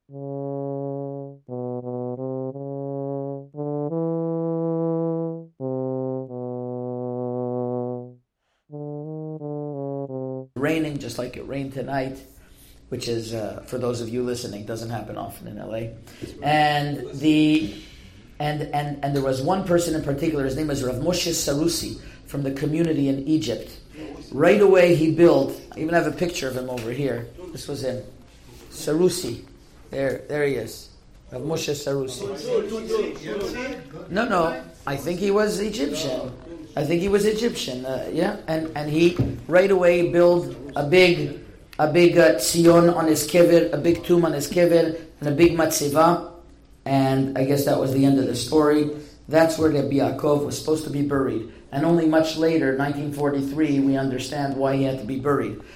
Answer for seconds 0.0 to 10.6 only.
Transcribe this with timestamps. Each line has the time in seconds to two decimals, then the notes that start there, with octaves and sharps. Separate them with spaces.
0.11 C#3
1.49 B2
1.83 B2
2.17 C3
2.52 C#3
3.55 D3
3.90 E3
5.61 C3
6.30 B2
8.71 D3
9.05 D#3
9.40 D3
9.74 C#3
10.09 C3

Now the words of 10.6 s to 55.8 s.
raining, just like it rained tonight, which is uh, for those of you listening, doesn't happen often in LA. And the and and and there was one person in particular. His name was Rav Moshe Sarusi from the community in Egypt. Right away, he built. I even have a picture of him over here. This was him, Sarusi. There, there he is. Rav Moshe Sarusi. No, no. I think he was Egyptian. I think he was Egyptian. Uh, yeah, and and he right away built a big a big uh, tzion on his kever, a big tomb on his kever, and a big matziva. And I guess that was the end of the story. That's where Rabbi Yaakov was supposed to be buried. And only much later, 1943, we understand why he had to be buried.